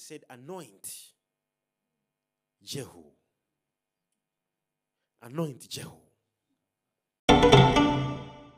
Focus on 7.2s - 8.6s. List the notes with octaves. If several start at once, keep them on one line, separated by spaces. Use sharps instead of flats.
E2 F4 A4
B4
C3 F3 F4 A4
D4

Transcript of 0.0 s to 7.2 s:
said, anoint Jehu. Anoint Jehu.